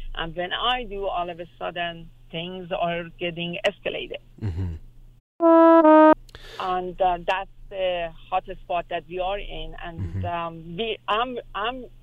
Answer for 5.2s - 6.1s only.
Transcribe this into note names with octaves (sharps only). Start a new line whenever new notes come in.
E4
D#4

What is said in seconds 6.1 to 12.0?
and uh, that's the hottest spot that we are in, and mm-hmm. um, we, I'm, I'm,